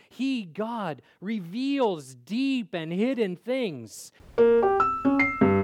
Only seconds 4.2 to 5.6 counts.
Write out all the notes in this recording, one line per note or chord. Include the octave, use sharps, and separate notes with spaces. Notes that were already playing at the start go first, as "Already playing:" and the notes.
A#3
G4
E6
C#4
C7
G2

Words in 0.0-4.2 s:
He, God, reveals deep and hidden things.